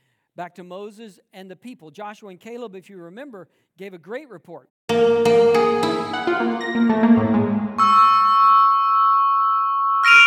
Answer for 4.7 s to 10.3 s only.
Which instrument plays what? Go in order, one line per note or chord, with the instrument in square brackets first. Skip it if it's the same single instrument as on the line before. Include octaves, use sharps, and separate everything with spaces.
[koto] A#3
A#3
G#4
E4
[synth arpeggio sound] F#5
F4
A#3
A#6
A#3
A3
A#3
A2
G#3
[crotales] C#6 E6
F6 A#6 D7 D#7 F7